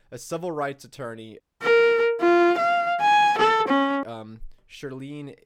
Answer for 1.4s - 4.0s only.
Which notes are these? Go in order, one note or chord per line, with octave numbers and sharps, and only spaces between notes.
A#4
F4
F5
G#5
A4
C#4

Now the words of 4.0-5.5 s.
um Sherrilyn